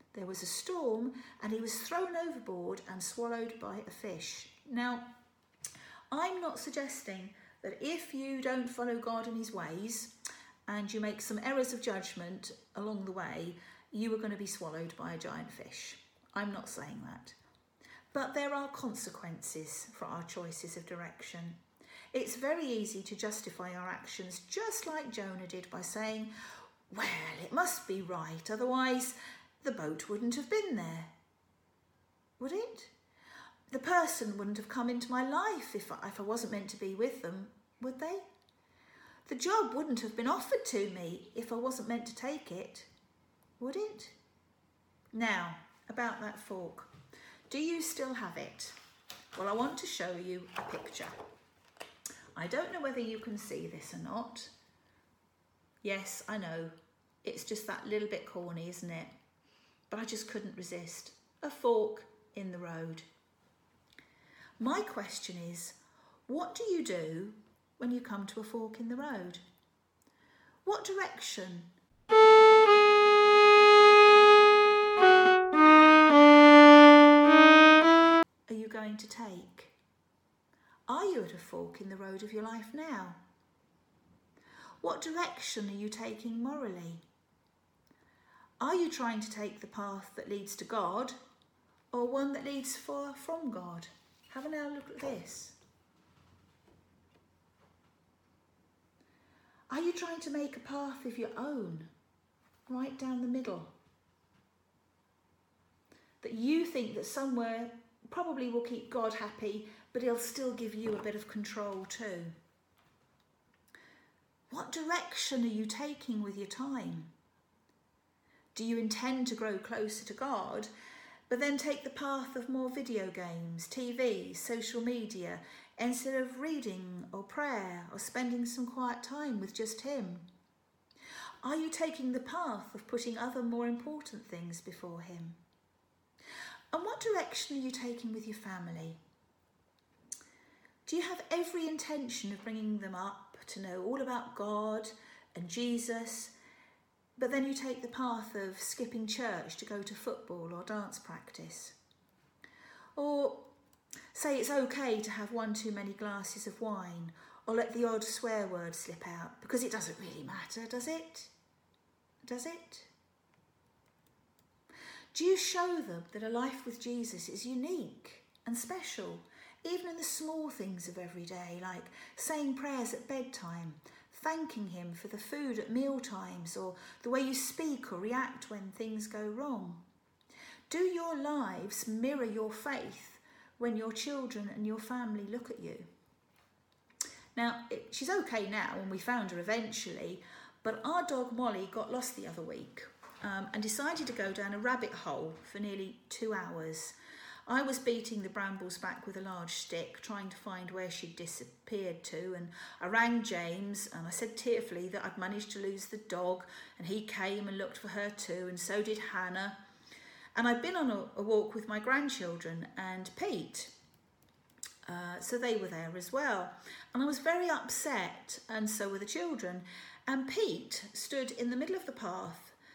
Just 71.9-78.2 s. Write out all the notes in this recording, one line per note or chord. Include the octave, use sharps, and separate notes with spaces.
A4
G#4
F#4
D#4
D4
D#4
E4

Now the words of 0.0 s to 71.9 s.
There was a storm and he was thrown overboard and swallowed by a fish. Now, I'm not suggesting that if you don't follow God and his ways and you make some errors of judgment along the way, you are going to be swallowed by a giant fish. I'm not saying that. But there are consequences for our choices of direction. It's very easy to justify our actions just like Jonah did by saying, well, it must be right, otherwise the boat wouldn't have been there. Would it? The person wouldn't have come into my life if I, if I wasn't meant to be with them, would they? The job wouldn't have been offered to me if I wasn't meant to take it, would it? Now, about that fork. Do you still have it? Well, I want to show you a picture. I don't know whether you can see this or not. Yes, I know, it's just that little bit corny, isn't it? But I just couldn't resist. A fork in the road. My question is what do you do when you come to a fork in the road? What direction